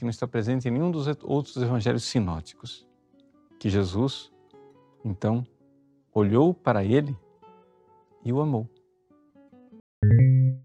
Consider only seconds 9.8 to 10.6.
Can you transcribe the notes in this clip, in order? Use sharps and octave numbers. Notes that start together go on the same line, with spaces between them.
G#2
A#2
C3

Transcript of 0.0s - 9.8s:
não está presente em nenhum dos outros evangelhos sinóticos: que Jesus, então, olhou para ele e o amou.